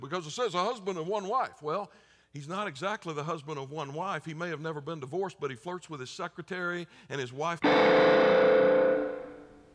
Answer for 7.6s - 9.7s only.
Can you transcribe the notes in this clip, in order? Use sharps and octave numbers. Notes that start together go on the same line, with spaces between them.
D4 A4 B4 C5